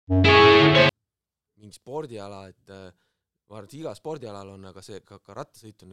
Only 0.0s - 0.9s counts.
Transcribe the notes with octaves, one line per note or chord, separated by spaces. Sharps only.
F#2
E4 G#4 C#5
D3
C5 C#5 A5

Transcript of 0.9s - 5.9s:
mingi spordiala, et ma arvan, et igal spordialal on, aga see ka, ka rattasõit on